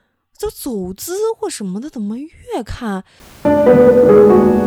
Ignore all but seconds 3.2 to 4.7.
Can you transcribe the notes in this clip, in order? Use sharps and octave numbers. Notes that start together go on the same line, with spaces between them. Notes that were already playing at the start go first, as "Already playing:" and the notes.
F1 D4 D5
B3 B4
F1
B3 B4
D#3
G#3 G#4
D#2 F#4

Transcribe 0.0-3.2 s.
就走姿或什么的，怎么越看